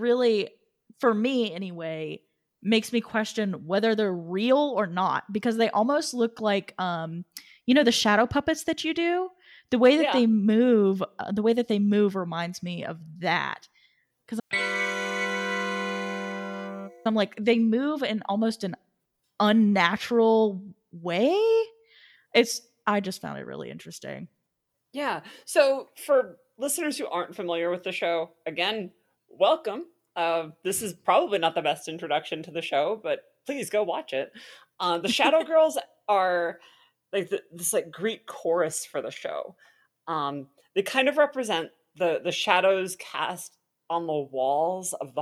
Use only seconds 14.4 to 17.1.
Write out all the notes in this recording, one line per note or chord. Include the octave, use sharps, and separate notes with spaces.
G3 F4 B4 B6 C#7